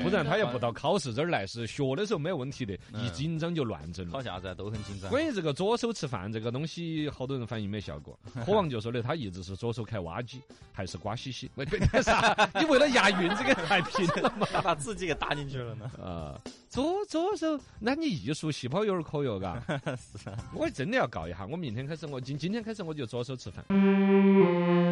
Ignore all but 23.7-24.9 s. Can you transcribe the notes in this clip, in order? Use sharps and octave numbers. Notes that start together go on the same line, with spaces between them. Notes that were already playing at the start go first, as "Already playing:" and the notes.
Already playing: G3
F3